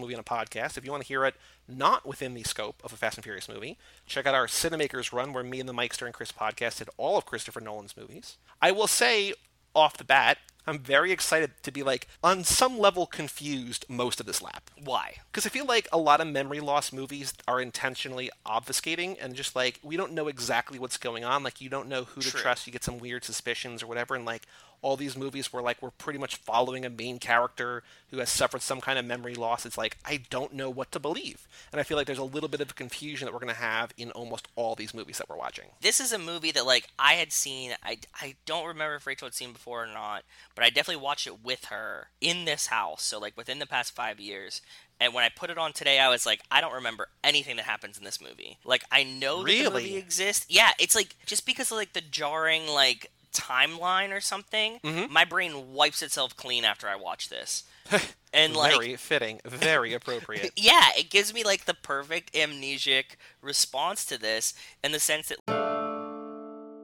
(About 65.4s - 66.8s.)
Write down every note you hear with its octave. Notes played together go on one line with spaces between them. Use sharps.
A3 D4 F5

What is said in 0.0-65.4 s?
movie on a podcast. If you want to hear it not within the scope of a Fast and Furious movie, check out our Cinemakers run where me and the Mikester and Chris podcast did all of Christopher Nolan's movies. I will say, off the bat, I'm very excited to be like, on some level, confused most of this lap. Why? Because I feel like a lot of memory loss movies are intentionally obfuscating and just like we don't know exactly what's going on. Like you don't know who to True. trust. You get some weird suspicions or whatever. And like all these movies where like we're pretty much following a main character who has suffered some kind of memory loss. It's like I don't know what to believe. And I feel like there's a little bit of confusion that we're going to have in almost all these movies that we're watching. this is a movie that like I had seen. I, I don't remember if Rachel had seen before or not, but I definitely watched it with her in this house. So like within the past five years. And when I put it on today, I was like, I don't remember anything that happens in this movie. Like I know that the movie exists. Yeah, it's like just because of like the jarring like timeline or something, mm-hmm. my brain wipes itself clean after I watch this. and like very fitting, very appropriate. yeah, it gives me like the perfect amnesic response to this in the sense that